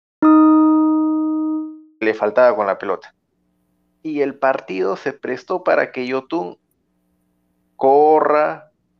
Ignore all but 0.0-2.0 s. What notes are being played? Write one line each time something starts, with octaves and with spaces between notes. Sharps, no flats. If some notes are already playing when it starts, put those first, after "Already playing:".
D#4 D#6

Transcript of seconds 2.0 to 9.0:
le faltaba con la pelota. Y el partido se prestó para que Yotun corra,